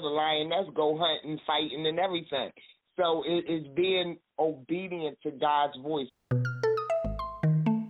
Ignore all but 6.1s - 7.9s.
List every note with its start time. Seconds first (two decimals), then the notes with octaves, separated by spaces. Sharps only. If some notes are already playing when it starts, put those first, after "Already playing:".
6.31 B2
6.45 F6
6.63 A4
6.77 D#6
6.90 E5
7.05 G#1
7.19 C6
7.43 D#3
7.66 A3